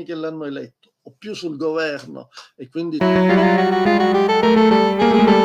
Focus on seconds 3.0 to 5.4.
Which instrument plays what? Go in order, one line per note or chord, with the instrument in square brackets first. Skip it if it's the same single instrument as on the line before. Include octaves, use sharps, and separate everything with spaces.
[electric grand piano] F#3 [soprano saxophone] E4
[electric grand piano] F#3
[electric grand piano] G3 [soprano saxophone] F4
[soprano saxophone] E4
F4
F#4
F#4
[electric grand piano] G#3 [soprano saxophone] F4
[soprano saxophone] F#4
G4
A4
[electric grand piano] A3 [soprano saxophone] A#4
[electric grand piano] A3 [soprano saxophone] A4
[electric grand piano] G3 [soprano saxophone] A4
[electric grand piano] A#3 [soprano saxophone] G#4
[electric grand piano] A3 [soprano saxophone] G#4
[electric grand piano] G#3
[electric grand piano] G3 [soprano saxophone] A4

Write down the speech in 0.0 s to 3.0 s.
che l'hanno eletto o più sul governo e quindi